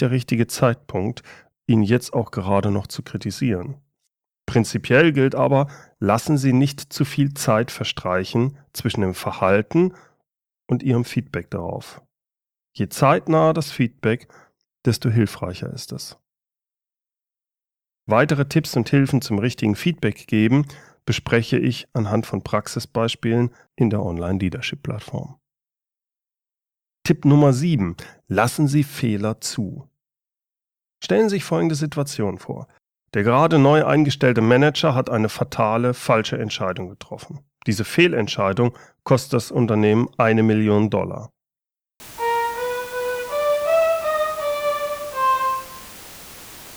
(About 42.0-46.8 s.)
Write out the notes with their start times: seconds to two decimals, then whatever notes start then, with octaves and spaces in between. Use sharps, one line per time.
42.19 A#4
42.56 B4
42.93 B4
43.30 D5
43.66 E5
44.03 D#5
44.40 D5
45.13 C5